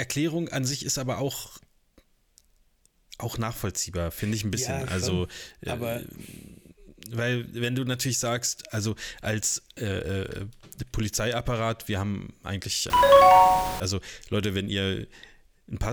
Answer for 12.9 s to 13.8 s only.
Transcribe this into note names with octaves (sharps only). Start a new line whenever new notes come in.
B5
C#5
C#6
F#5
A#5